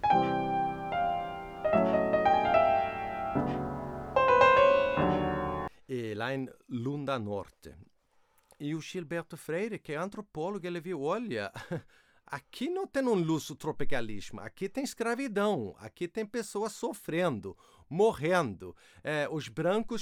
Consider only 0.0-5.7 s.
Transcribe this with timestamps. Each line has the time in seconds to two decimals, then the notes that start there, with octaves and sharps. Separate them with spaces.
0.04 G#5
0.10 C3 E3 G3 C4 G5
0.92 F5
1.65 D#5
1.73 A2 F#3 A3 C#4 E5
1.93 D#5
2.13 D#5
2.25 G5
2.34 G#5
2.45 F5
2.54 E5
3.35 D2 C#3 F#3 B3
4.16 C5
4.28 B4
4.41 C5
4.57 C#5
4.97 D#2 D3 F#3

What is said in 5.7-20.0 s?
E lá em Lunda Norte. E o Gilberto Freire, que é antropólogo, ele viu, olha, aqui não tem um luxo tropicalismo, aqui tem escravidão, aqui tem pessoas sofrendo, morrendo. É, os brancos